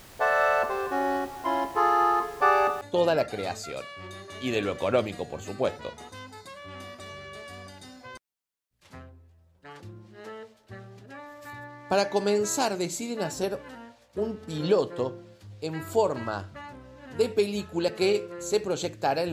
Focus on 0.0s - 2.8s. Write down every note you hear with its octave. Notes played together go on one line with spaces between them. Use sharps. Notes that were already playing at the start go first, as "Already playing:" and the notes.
A4 C5 D5 E5 F#5 A5
G4 C5
C#4 F#4
C#4 E4 F4 C6
F4 G#4 A4
G4 G#4 D5 F#5 A5 D6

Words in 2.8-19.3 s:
toda la creación y de lo económico, por supuesto. Para comenzar deciden hacer un piloto en forma de película que se proyectara en